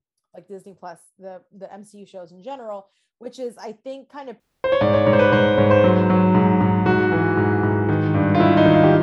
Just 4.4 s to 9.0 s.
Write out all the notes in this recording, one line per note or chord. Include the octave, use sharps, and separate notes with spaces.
C5
C#5
G#2 D5
C#5
G#2 C#5
C5
B4
G#2 C5
G#2 C#5
C5
F#3
F#3
G#2
G#2
G#2 F#4
E3
G#2
G#2
D#3
G2
F4
D#3 E4
D#4
D#3
F4
G4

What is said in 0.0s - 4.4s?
like Disney Plus, the the MCU shows in general, which is I think kind of